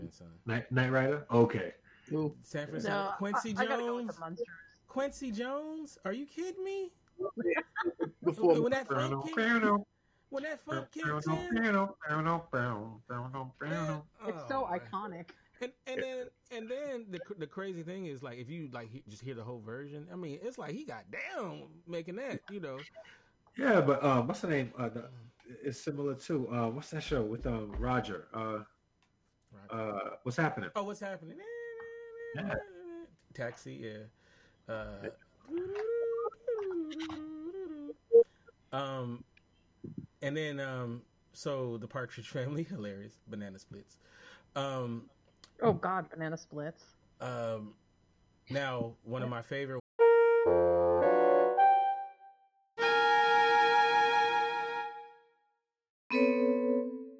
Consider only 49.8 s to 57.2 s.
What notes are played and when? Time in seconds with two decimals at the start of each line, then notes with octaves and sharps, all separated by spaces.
50.00 A#4
50.46 F2
51.01 F#3 D4 F4 B4 C#5
51.58 G5
52.78 A#4 G#5
56.11 B3 C4 A4 B4 C#5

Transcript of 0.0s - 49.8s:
and Son. Night, Knight Rider? Okay. Ooh. Sanford and No, Son. Quincy I, I go Jones. the Quincy Jones? Are you kidding me? Before When that funk kicked, Piano, when that funk kicked in, piano, piano, piano, piano, piano. Oh, it's so Oh, iconic. And and then and then the the crazy thing is like if you like he- just hear the whole version, I mean it's like he got down making that, you know. Yeah, but um, what's the name? Uh, the, it's similar to uh, what's that show with um Roger? Uh, uh, what's happening? Oh, what's happening? Yeah. Taxi, yeah. Uh, um, and then um, so the Partridge Family, hilarious, banana splits. Um, Oh God, banana splits. um, now one of my favorite